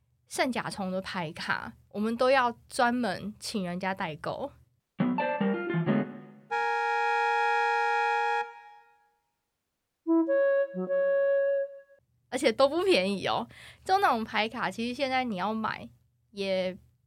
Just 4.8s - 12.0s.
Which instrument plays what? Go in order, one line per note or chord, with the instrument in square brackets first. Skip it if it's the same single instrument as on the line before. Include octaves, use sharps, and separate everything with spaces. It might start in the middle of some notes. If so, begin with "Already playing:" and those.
[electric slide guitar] F#3 B3
C5 D5 A5
G3 A#4
F4
E3 F4
D3 F#3 G#3 A3 B3
[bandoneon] A#4 G#5
[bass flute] E4
C#5
F#3
C#5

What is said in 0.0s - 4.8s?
圣甲虫的牌卡，我们都要专门请人家代购，